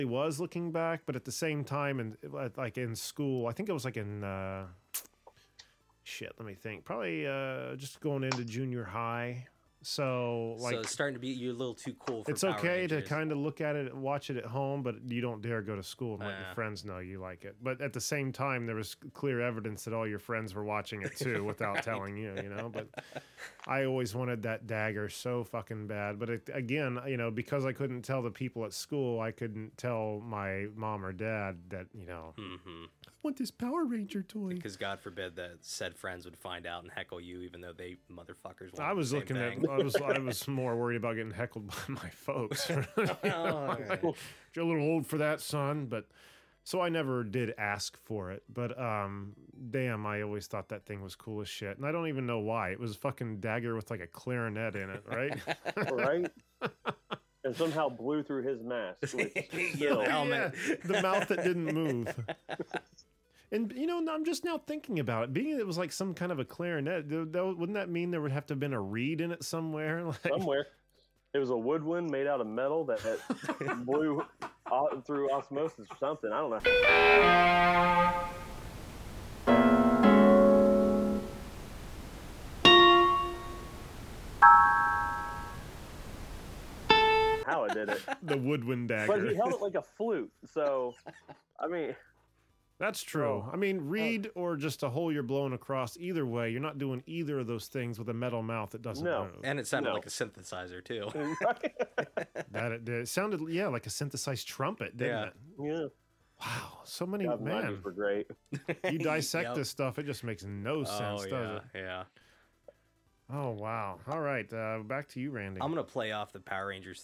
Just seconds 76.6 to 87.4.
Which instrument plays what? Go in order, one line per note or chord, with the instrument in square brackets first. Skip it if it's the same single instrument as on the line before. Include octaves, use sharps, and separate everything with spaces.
[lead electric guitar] B4
G#4 D5
F3
[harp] E2 A#2 E5
G#3 C#4 F#4 A4 E5
[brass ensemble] F4 [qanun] A#5 [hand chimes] C#6
[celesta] G#5 A#5 C#6 E6 G6 G#6
[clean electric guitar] A4